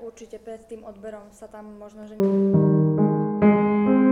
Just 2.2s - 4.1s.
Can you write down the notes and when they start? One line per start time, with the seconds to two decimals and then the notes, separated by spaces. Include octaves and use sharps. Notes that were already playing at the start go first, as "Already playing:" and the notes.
Already playing: G3
2.53 D#3
2.98 G#3
3.42 G#3
3.86 C4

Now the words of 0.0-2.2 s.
určite pred tým odberom sa tam možno, že